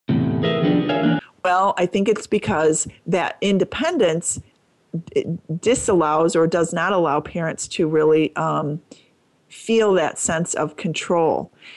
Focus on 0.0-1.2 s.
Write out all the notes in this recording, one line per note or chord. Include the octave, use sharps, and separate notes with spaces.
E2 A2 C3
G#4 A#4 B4 E5
D#3 F3 G3 B3 C#4 D4
A#4 C#5 E5 F5 G#5
E3 A#3 D4